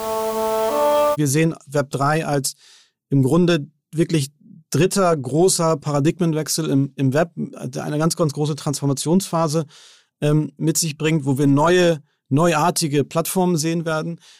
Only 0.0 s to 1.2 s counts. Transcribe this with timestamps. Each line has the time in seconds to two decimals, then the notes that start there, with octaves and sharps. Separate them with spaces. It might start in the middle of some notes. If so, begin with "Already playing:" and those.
Already playing: A3
0.33 A3
0.70 D4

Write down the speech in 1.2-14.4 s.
Wir sehen Web 3 als im Grunde wirklich dritter großer Paradigmenwechsel im, im Web, der eine ganz, ganz große Transformationsphase ähm, mit sich bringt, wo wir neue, neuartige Plattformen sehen werden,